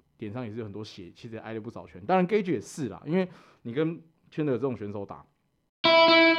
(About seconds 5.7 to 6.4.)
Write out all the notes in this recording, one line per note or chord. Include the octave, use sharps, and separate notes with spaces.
E4
E4